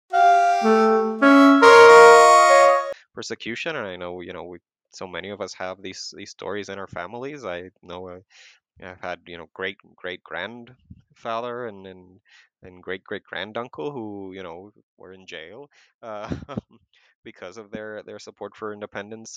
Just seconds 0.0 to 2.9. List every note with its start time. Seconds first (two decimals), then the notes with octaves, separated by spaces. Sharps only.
0.13 G4 F5
0.63 A3
1.22 C#4 E5
1.62 A#4 C#5 D#5 C6
1.88 F4 D#5 C#6
2.50 C#5